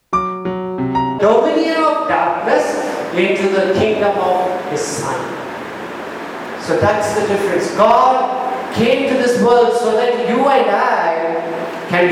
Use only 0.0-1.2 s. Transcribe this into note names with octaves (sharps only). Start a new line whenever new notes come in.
F#3 D6
F#3
C3
A#5